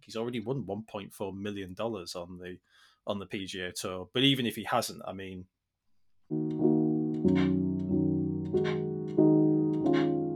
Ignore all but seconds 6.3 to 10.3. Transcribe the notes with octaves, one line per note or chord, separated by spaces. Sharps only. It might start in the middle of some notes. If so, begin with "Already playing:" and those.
Already playing: D#3 A#3 D#4 F#4
D#3 A#3 D#4 F#4
F#2 D#3 F#3
F#2 D#3 F#3
D#3 G#3 D#4 F#4
D#3 G#3 D#4 F#4
D#3 G#3 C#4 F4